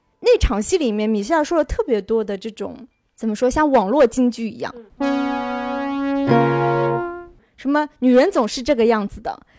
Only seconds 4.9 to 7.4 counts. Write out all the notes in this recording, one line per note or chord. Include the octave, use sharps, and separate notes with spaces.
B3 C#4
C#3 A#3 F4 A#4